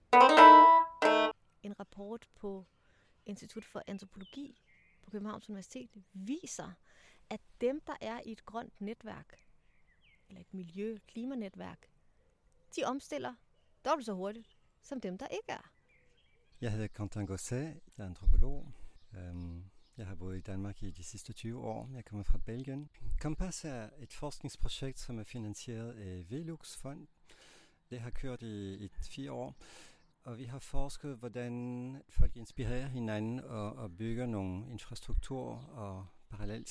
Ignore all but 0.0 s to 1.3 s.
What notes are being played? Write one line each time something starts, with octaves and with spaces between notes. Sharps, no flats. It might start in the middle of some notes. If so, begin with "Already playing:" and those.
B3
C4
D#4
D#3 A3 E4
D#3 A3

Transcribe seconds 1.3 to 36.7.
en rapport på Institut for Antropologi på Københavns Universitet viser, at dem, der er i et grønt netværk, eller et miljø- klimanetværk, de omstiller dobbelt så hurtigt, som dem, der ikke er. Jeg hedder Quentin Gosset, jeg er antropolog. Øhm, jeg har boet i Danmark i de sidste 20 år. Jeg kommer fra Belgien. Kompas er et forskningsprojekt, som er finansieret af Velux Fond. Det har kørt i, i fire år og vi har forsket, hvordan folk inspirerer hinanden og, og bygger nogle infrastrukturer og parallelt